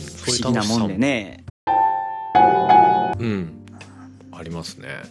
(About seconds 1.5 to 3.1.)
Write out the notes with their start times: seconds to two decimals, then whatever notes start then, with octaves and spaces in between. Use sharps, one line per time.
1.67 G5 A5
2.35 F#5 G#5
2.69 F#5 G#5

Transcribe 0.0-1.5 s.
不思議なもんでね。